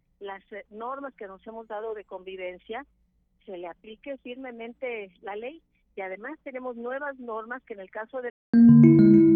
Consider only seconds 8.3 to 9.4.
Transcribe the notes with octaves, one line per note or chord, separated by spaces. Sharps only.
A#3
D3
E4
G#3
E4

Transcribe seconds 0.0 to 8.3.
las eh, normas que nos hemos dado de convivencia, se le aplique firmemente la ley. Y además tenemos nuevas normas que en el caso de